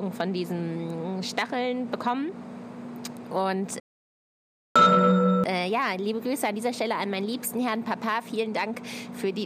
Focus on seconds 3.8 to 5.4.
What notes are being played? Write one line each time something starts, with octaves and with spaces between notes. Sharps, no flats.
F#3 B4 D5 E6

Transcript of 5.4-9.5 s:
äh, ja, liebe Grüße an dieser Stelle an meinen liebsten Herrn Papa. Vielen Dank für die,